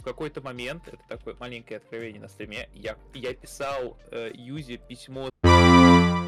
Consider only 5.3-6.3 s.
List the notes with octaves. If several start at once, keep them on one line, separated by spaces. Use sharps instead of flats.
F2 B5 D6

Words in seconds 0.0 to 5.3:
в какой-то момент, это такое маленькое откровение на стриме, я, я писал э, Юзе письмо